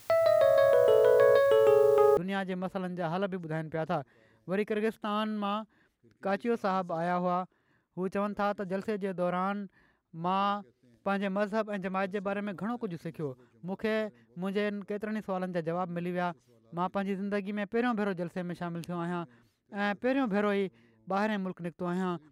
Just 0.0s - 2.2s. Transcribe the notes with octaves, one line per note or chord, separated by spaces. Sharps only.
E5
D#5
C#5
C#5
B4
A4
B4
C#5
C#5
A4
G#4
G#4